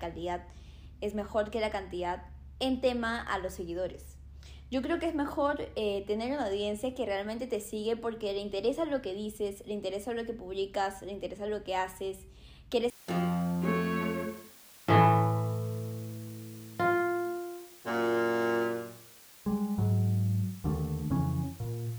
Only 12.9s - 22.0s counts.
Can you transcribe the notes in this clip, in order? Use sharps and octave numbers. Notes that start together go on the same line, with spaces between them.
F2 F3
A3 C#5
A2 E3 A3
F4
F#2 A#2
G3 G#3
G#2 F#3
D#2 D3 F3 A3
F2 C#3 E3 C#4
A#2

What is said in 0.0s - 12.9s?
calidad. Es mejor que la cantidad en tema a los seguidores. Yo creo que es mejor eh, tener una audiencia que realmente te sigue porque le interesa lo que dices, le interesa lo que publicas, le interesa lo que haces, quiere